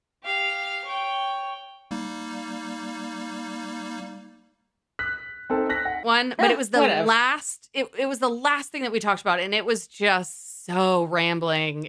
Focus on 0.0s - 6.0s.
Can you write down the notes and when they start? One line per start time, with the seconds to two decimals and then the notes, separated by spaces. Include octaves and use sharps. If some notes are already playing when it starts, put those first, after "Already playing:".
0.24 G4 F5
0.85 C#5 G5
1.91 G3 A#3 D#4
4.99 F#6 B6
5.50 C4 D#4 A4
5.69 F#6 A#6 B6
5.85 F#5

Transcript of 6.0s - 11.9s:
one, but it was the whatever. last it, it was the last thing that we talked about and it was just so rambling.